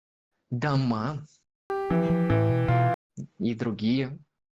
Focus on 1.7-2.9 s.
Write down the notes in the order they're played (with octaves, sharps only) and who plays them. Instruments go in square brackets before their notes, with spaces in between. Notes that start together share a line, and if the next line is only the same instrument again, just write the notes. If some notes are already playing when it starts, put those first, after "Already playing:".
Already playing: [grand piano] G4
[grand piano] E3 [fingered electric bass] F3
[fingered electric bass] F3
[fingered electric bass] A2 [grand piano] E3
[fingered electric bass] B2
[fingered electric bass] B2 [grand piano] F4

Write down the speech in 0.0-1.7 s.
дома